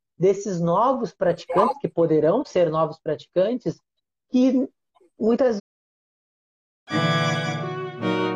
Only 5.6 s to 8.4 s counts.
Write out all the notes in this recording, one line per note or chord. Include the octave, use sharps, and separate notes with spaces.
A#2 D3 E3 F#5 D6 G#6
F#4
A#2 F#3 D#4 F#4 A#4